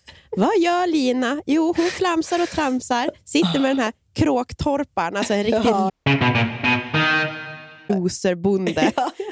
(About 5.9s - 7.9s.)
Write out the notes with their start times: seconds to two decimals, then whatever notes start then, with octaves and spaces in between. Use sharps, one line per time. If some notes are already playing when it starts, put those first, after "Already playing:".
6.07 C#3
6.21 B2
6.35 A#2
6.64 B2
6.95 D#3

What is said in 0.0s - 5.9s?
Vad gör Lina? Jo, hon flamsar och tramsar, sitter med den här kråktorparen, alltså en riktig Ja.